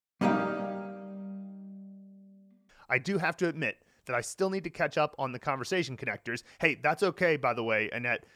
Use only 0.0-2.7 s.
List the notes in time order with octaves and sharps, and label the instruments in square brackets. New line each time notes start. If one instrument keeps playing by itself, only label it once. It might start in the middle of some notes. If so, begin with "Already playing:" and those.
[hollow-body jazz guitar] G3 A#3 D#4 G4 F5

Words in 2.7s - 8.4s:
I do have to admit that I still need to catch up on the conversation connectors. Hey, that's okay, by the way, Annette.